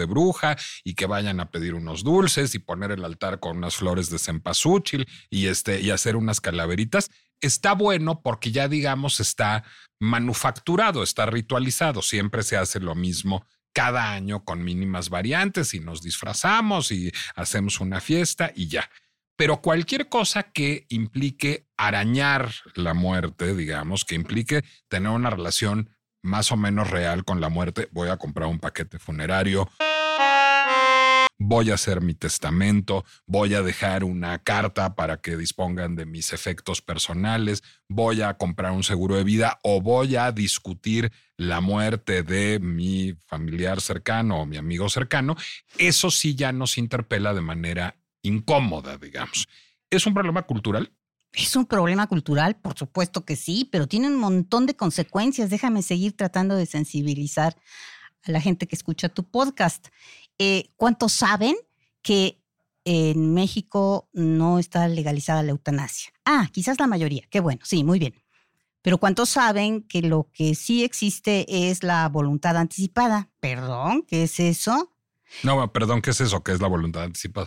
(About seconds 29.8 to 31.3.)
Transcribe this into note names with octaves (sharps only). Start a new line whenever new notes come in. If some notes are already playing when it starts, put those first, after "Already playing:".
Already playing: D#4
C#4
C4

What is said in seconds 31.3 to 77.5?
voy a hacer mi testamento, voy a dejar una carta para que dispongan de mis efectos personales, voy a comprar un seguro de vida o voy a discutir la muerte de mi familiar cercano o mi amigo cercano, eso sí ya nos interpela de manera incómoda, digamos. ¿Es un problema cultural? Es un problema cultural, por supuesto que sí, pero tiene un montón de consecuencias. Déjame seguir tratando de sensibilizar a la gente que escucha tu podcast. Eh, ¿Cuántos saben que en México no está legalizada la eutanasia? Ah, quizás la mayoría. Qué bueno, sí, muy bien. Pero ¿cuántos saben que lo que sí existe es la voluntad anticipada? Perdón, ¿qué es eso? No, perdón, ¿qué es eso? ¿Qué es la voluntad anticipada?